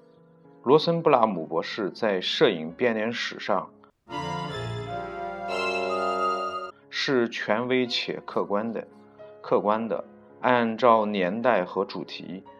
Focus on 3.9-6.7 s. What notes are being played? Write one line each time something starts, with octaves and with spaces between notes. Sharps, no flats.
F2 D3 F4 F5 A#5 B5
A#1 G#4 E5 A6
F3 G3 F5
F#2 C6 E6 F6
D#6 F6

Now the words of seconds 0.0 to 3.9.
罗森布拉姆博士在摄影编年史上